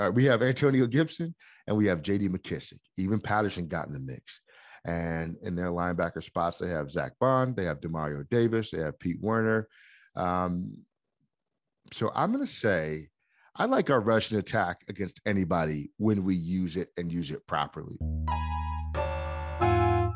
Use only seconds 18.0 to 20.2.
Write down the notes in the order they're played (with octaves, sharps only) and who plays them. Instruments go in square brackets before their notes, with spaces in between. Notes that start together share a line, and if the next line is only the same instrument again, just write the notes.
[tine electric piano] D#2
[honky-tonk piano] G#5 A#5 B5
G1 D5 A5
[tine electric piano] E2 G#2 [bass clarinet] F4 [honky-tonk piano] F#5 G#5 E6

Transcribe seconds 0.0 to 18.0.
All right. We have Antonio Gibson and we have JD McKissic. Even Patterson got in the mix. And in their linebacker spots, they have Zack Baun, they have Demario Davis, they have Pete Werner. Um, so I'm going to say I like our Russian attack against anybody when we use it and use it properly.